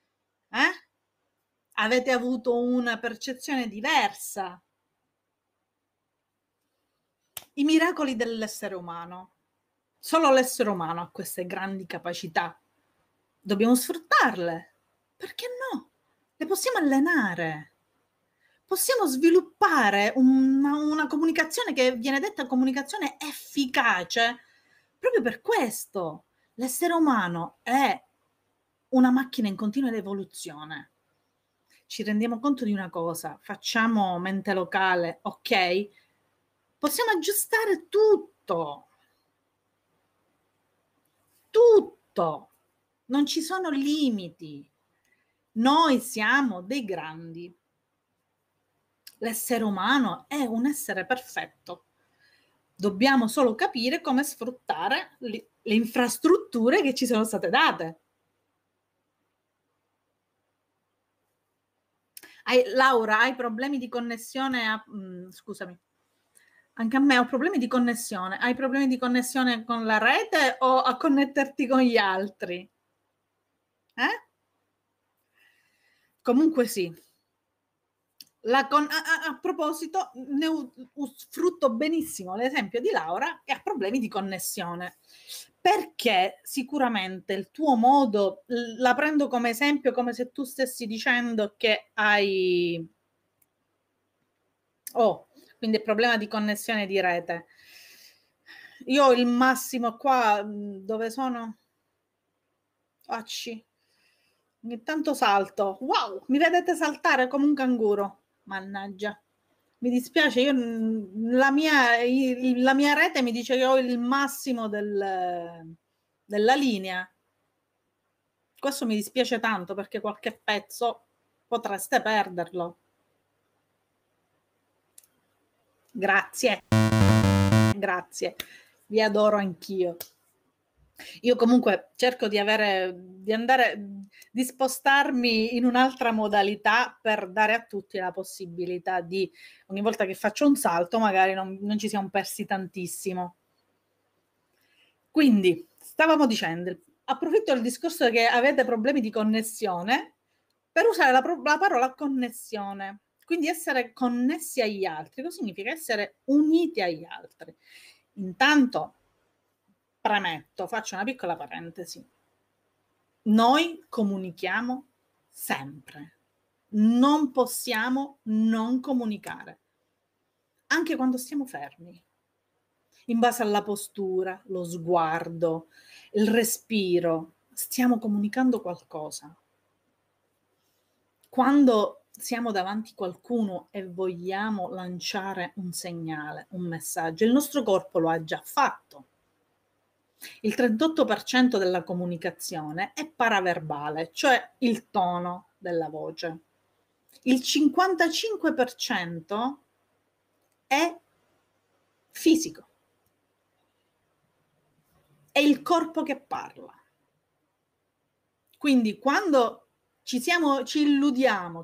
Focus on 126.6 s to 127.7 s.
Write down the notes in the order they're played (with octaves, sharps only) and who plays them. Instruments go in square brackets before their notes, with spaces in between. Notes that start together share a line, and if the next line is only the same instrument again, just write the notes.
[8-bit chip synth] A2
A2
G2
A2
G2
A2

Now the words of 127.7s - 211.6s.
grazie. Vi adoro anch'io. Io comunque cerco di avere, di andare, di spostarmi in un'altra modalità per dare a tutti la possibilità di, ogni volta che faccio un salto, magari non, non ci siamo persi tantissimo. Quindi, stavamo dicendo, approfitto del discorso che avete problemi di connessione per usare la, la parola connessione. Quindi essere connessi agli altri, cosa significa essere uniti agli altri. Intanto premetto, faccio una piccola parentesi. Noi comunichiamo sempre. Non possiamo non comunicare, anche quando stiamo fermi, in base alla postura, lo sguardo, il respiro, stiamo comunicando qualcosa. Quando siamo davanti a qualcuno e vogliamo lanciare un segnale, un messaggio, il nostro corpo lo ha già fatto il 38% della comunicazione è paraverbale, cioè il tono della voce. Il 55% è fisico. È il corpo che parla. Quindi quando ci, siamo, ci illudiamo